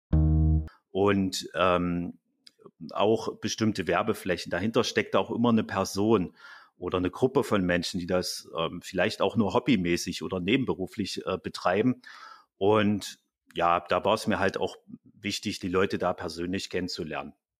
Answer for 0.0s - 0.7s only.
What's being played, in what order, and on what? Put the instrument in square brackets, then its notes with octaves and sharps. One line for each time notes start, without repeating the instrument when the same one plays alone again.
[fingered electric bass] D#2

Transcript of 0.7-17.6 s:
und ähm, auch bestimmte Werbeflächen, dahinter steckt auch immer eine Person oder eine Gruppe von Menschen, die das ähm, vielleicht auch nur hobbymäßig oder nebenberuflich äh, betreiben. Und ja, da war es mir halt auch wichtig, die Leute da persönlich kennenzulernen.